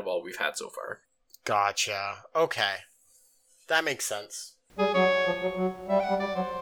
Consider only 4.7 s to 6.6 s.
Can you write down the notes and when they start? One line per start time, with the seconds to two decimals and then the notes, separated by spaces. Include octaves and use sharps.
4.79 G3 G#4
4.94 F#3 C#5
5.26 F3
5.42 F#3
5.57 F#3
5.88 G3 E5
6.00 G5
6.04 F#5
6.09 G3
6.20 G3 D5
6.35 F#3 C5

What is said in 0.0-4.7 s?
of all we've had so far. gotcha. Okay. That makes sense.